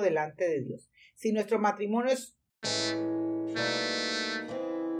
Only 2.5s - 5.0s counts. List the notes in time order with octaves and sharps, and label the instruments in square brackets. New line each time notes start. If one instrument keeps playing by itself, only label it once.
[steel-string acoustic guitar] A2 E3 G#3 C#4 [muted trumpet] A3
[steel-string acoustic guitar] B2 G3 A#3 D#4 [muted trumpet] A3
[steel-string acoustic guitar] C#3 E3 G#3 C4 E4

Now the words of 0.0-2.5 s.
delante de Dios. Si nuestro matrimonio es